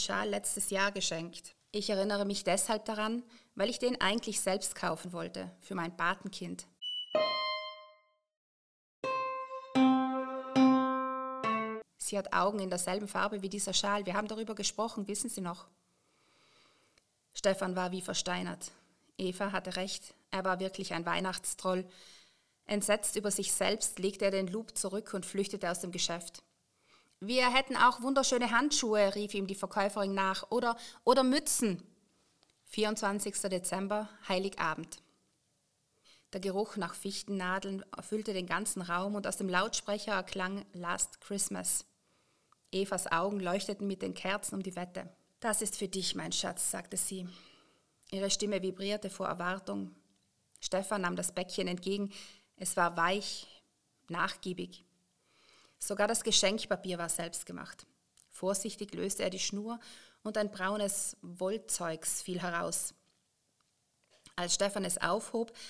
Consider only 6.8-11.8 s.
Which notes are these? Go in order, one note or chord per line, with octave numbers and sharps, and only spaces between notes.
F#7
D#5 C6
C5
C4
C4
A3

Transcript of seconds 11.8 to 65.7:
Sie hat Augen in derselben Farbe wie dieser Schal. Wir haben darüber gesprochen, wissen Sie noch? Stefan war wie versteinert. Eva hatte recht, er war wirklich ein Weihnachtstroll. Entsetzt über sich selbst legte er den Loop zurück und flüchtete aus dem Geschäft. Wir hätten auch wunderschöne Handschuhe, rief ihm die Verkäuferin nach, oder, oder Mützen. 24. Dezember, Heiligabend. Der Geruch nach Fichtennadeln erfüllte den ganzen Raum und aus dem Lautsprecher erklang Last Christmas. Evas Augen leuchteten mit den Kerzen um die Wette. Das ist für dich, mein Schatz, sagte sie. Ihre Stimme vibrierte vor Erwartung. Stefan nahm das Bäckchen entgegen. Es war weich, nachgiebig. Sogar das Geschenkpapier war selbst gemacht. Vorsichtig löste er die Schnur und ein braunes Wollzeugs fiel heraus. Als Stefan es aufhob,